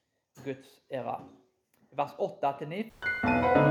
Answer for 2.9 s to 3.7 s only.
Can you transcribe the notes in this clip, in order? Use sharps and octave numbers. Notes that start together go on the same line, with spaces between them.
F#6 C7
B1 E2 A5 D#7
B4 C5 F#5 B5
B1 D3 D#4